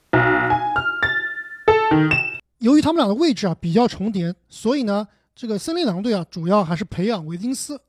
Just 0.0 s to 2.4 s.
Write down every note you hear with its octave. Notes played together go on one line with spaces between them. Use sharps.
B1
G#5
F6
A6
A4
D#3
E7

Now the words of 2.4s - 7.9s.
由于他们俩的位置啊比较重叠，所以呢，这个森林狼队啊主要还是培养维金斯。